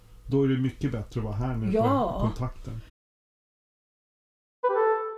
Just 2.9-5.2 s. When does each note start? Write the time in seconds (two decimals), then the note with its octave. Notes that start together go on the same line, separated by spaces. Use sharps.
4.64 B4
4.69 G4
4.75 A4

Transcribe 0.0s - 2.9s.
då är det mycket bättre att vara här nu Ja. kontakten.